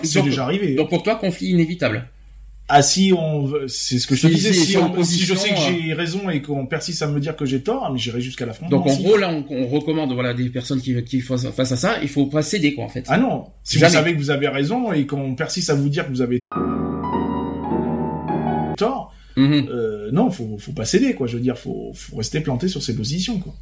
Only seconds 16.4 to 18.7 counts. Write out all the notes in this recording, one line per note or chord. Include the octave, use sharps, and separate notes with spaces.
D#6
E1 D#2 C#3 F#3 A#3 D6
B5
E1 D#2 C#3 F#3 A#3 A#5
G#5
E1 D#2 D#3 F#3 A#3 A5
E1 D#2 D#3 F#3 A#3 G#5
F#5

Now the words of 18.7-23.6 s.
tort Mhm. Euh, non, faut, faut pas céder, quoi. Je veux dire, faut, faut rester planté sur ses positions, quoi.